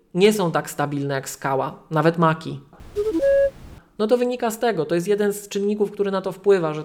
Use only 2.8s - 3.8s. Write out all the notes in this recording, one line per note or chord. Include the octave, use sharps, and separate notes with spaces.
G#4
A4
E4
C#5